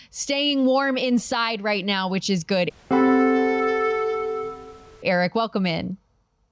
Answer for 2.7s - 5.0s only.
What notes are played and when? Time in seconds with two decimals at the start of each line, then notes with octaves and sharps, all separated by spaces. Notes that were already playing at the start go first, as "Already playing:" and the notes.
2.91 C4 G4 A4 F#5 B5